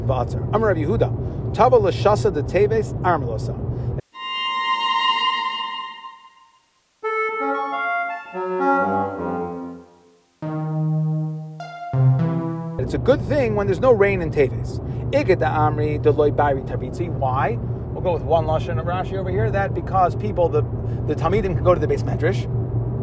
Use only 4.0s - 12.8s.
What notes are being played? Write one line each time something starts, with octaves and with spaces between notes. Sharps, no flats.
A#5 C6
A4
C#4
C#6
F5
A5
F#3
C#4
G2
F2
D#3
F5
C3
E3